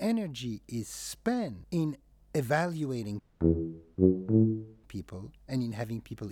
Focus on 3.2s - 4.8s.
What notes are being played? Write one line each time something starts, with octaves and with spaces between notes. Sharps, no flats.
E2
F#2
A2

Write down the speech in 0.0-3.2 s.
energy is spent in evaluating